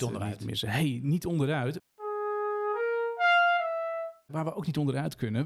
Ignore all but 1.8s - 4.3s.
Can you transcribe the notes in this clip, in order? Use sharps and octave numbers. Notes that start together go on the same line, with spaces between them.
G#4
A#4
F5
E5